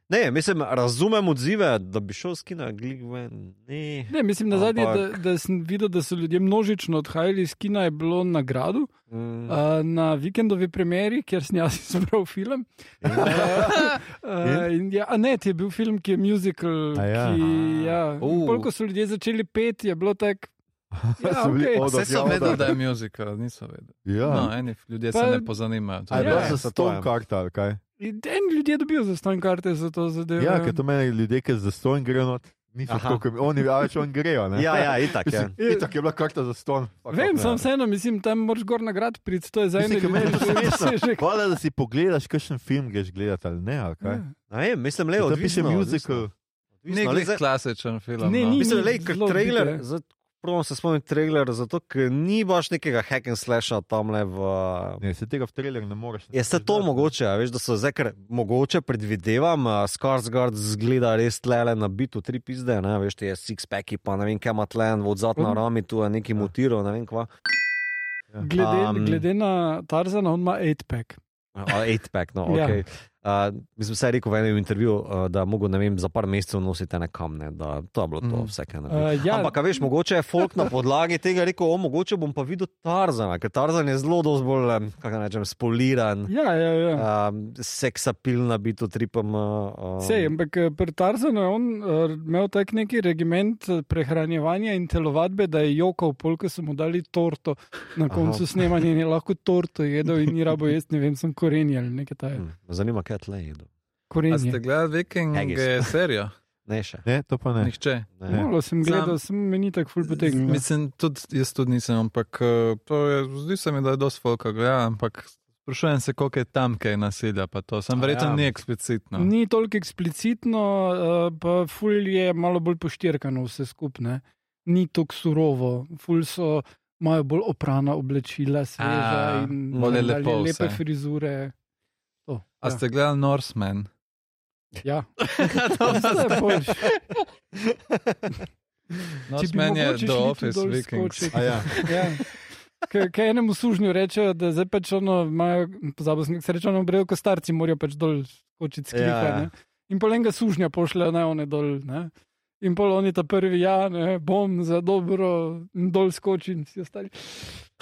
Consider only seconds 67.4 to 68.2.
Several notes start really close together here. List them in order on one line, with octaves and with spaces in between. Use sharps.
G6 B6 D#7